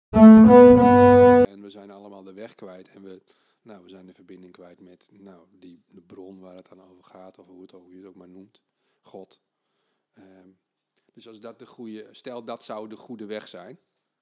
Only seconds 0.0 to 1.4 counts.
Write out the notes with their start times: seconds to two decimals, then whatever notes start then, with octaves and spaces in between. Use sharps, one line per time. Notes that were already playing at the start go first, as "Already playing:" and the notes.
0.17 A3
0.48 B3
0.78 G2 B3